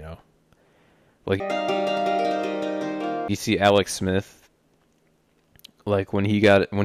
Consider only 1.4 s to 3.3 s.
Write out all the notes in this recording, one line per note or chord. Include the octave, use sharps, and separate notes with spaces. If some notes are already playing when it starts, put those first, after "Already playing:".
Already playing: G3 D#5
D#4 F5
G3 F5
D#4 F5
F5
G3 D#5
A#4
D#4
C5
G3 D#5
D#4 D#5
D#3 C5
A#3 F4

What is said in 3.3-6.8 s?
you see Alex Smith. Like when he got when